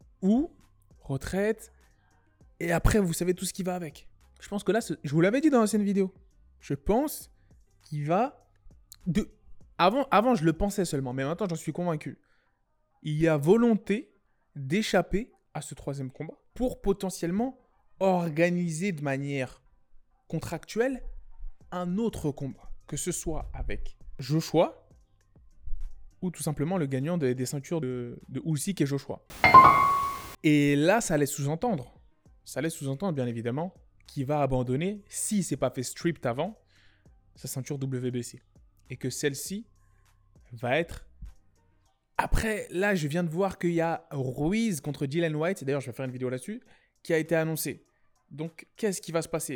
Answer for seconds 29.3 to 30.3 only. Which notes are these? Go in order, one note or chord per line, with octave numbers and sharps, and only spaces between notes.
C7
C6
C#6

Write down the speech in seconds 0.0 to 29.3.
ou retraite et après vous savez tout ce qui va avec. Je pense que là, je vous l'avais dit dans l'ancienne vidéo. Je pense qu'il va de avant, avant je le pensais seulement, mais maintenant j'en suis convaincu. Il y a volonté d'échapper à ce troisième combat pour potentiellement organiser de manière contractuelle un autre combat, que ce soit avec Joshua ou tout simplement le gagnant des, ceintures de, de Usyk et Joshua.